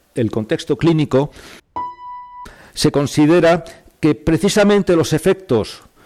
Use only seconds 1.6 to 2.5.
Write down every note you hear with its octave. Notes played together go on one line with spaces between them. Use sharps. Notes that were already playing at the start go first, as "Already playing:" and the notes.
B5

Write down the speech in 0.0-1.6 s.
el contexto clínico